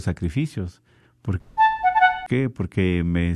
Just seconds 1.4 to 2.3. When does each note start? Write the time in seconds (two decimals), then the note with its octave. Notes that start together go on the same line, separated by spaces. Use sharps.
1.58 A5
1.83 F#5
1.95 A5
2.01 F#5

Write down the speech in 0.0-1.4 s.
sacrificios. ¿Por